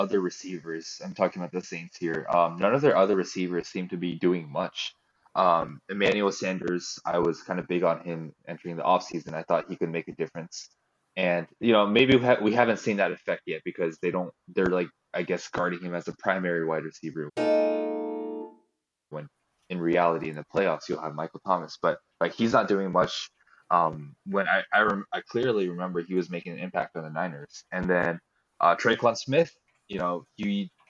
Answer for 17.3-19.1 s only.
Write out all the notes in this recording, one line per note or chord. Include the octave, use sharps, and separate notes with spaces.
G#3 A#3 D#4 F4 A4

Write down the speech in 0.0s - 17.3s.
other receivers, I'm talking about the Saints here, um, none of their other receivers seem to be doing much. Um, Emmanuel Sanders, I was kind of big on him entering the offseason. I thought he could make a difference. And, you know, maybe we, ha- we haven't seen that effect yet because they don't, they're like, I guess, guarding him as a primary wide receiver